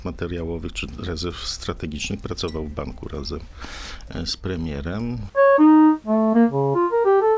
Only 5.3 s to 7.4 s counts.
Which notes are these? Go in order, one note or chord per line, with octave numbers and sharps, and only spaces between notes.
C#5
D#4
A3
A#3
C#3
F4
A#4
G4
A4